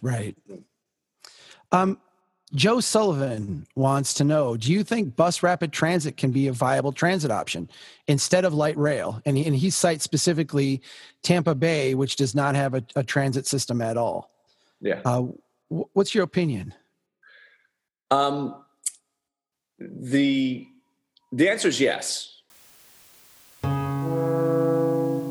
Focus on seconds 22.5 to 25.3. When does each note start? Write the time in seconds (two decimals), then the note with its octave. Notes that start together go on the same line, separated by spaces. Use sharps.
23.63 C#3
24.03 E3